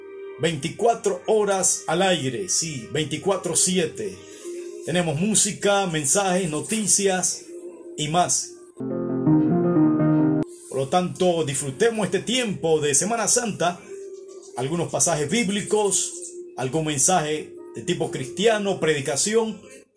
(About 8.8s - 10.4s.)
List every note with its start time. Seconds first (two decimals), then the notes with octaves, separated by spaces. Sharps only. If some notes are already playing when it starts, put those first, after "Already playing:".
Already playing: C3 A3
8.90 F3
9.09 C3
9.26 D#3 A#3 D#4
9.46 A#2
9.51 F3 F4
9.64 F3
9.76 D#3 D#4
9.82 A#2
9.99 D#3 A#3 D#4
10.18 C3